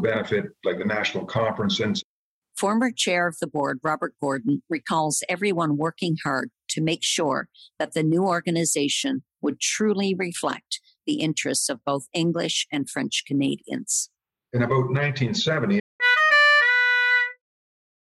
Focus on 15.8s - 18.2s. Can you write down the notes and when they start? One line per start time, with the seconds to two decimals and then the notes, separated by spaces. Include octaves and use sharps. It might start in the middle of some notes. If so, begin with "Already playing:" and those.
16.01 B4
16.16 D#5
16.31 D5
16.61 B4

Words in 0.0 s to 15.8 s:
benefit, like the national conferences. Former chair of the board, Robert Gordon, recalls everyone working hard to make sure that the new organization would truly reflect the interests of both English and French Canadians. In about 1970,